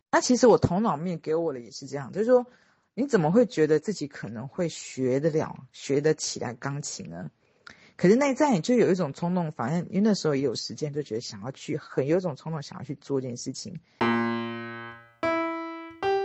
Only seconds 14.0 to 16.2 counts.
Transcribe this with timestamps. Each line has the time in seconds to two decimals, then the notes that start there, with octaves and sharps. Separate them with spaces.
14.01 A#2
15.23 E4
16.03 G4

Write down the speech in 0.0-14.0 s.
那其实我头脑面给我的也是这样，就是说，你怎么会觉得自己可能会学得了、学得起来钢琴呢？可是内在就有一种冲动，反正因为那时候也有时间，就觉得想要去，很有一种冲动想要去做这件事情，